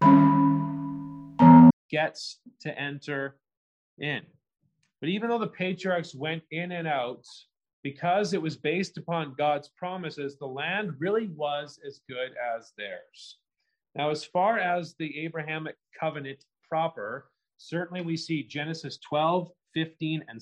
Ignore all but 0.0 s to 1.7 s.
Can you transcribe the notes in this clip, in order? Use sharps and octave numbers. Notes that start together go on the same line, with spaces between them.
D#3 G3 C#4 B5
E3 G3 B3 A#5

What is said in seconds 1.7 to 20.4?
gets to enter in. But even though the patriarchs went in and out, because it was based upon God's promises, the land really was as good as theirs. Now, as far as the Abrahamic covenant proper, certainly we see Genesis 12, 15, and